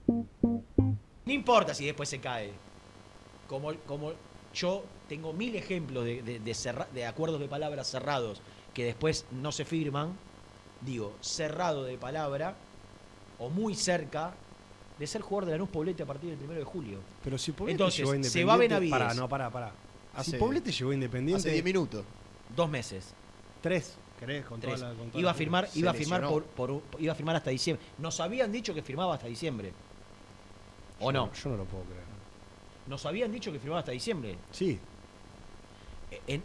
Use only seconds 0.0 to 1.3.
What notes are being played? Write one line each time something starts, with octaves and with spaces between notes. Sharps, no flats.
G2 A#3
G2 A#3
G#2 C4